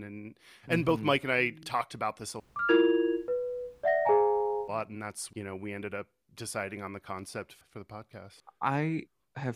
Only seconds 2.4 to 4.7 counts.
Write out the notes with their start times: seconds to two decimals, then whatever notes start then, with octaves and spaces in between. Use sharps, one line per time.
2.56 D6 F6
2.69 E4 F4 A#4 G#6 F7
3.28 B4
3.83 D5 E5 F#5 A#6
4.05 G#4 C5 F5 G#5 A#5